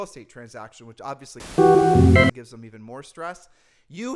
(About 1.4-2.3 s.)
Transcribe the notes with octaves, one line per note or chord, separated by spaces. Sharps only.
E3 F#4 G4
F#4
F2 A2 C3
C5 E5 B5 C6